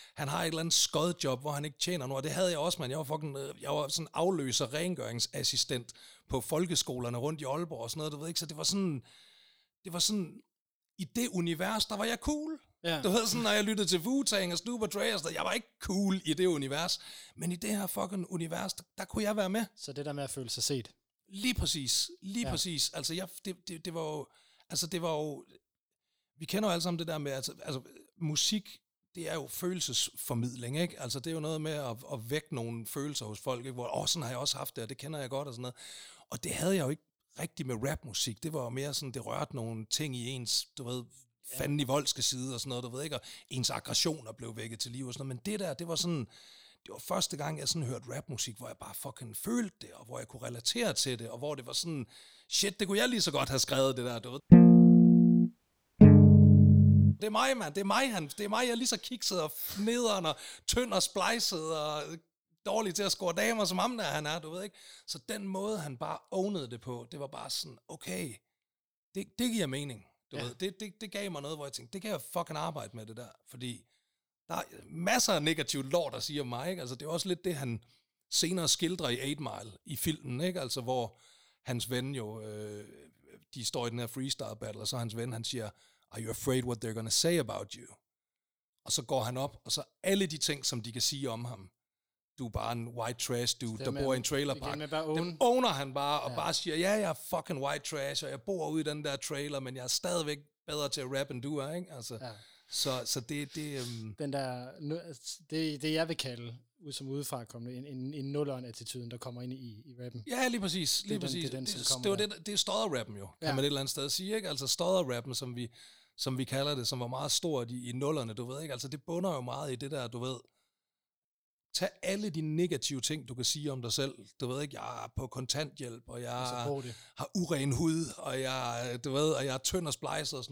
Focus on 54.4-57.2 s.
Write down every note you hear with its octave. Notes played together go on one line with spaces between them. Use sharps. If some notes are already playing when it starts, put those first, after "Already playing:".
F3 A#3
G2 D3 G#3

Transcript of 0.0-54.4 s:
han har et eller andet skodjob, hvor han ikke tjener noget. Og det havde jeg også, man. Jeg var, fucking, øh, jeg var sådan afløser rengøringsassistent på folkeskolerne rundt i Aalborg og sådan noget, du ved ikke, så det var sådan, det var sådan, i det univers, der var jeg cool. Ja. Du ved sådan, når jeg lyttede til Wu-Tang og Snoop og Dre og sådan jeg var ikke cool i det univers, men i det her fucking univers, der, der kunne jeg være med. Så det der med at føle sig set. Lige præcis, lige Ja. ja. præcis. Altså, jeg, det, det, det var jo, altså det var jo, vi kender jo alle sammen det der med, altså, altså musik, det er jo følelsesformidling, ikke? Altså, det er jo noget med at, at vække nogle følelser hos folk, ikke? Hvor, åh, sådan har jeg også haft det, og det kender jeg godt, og sådan noget. Og det havde jeg jo ikke rigtig med rapmusik. Det var jo mere sådan, det rørte nogle ting i ens, du ved, fanden i voldske side og sådan noget, du ved ikke, og ens aggressioner blev vækket til liv og sådan noget. Men det der, det var sådan, det var første gang, jeg sådan hørte rapmusik, hvor jeg bare fucking følte det, og hvor jeg kunne relatere til det, og hvor det var sådan, shit, det kunne jeg lige så godt have skrevet det der, du ved.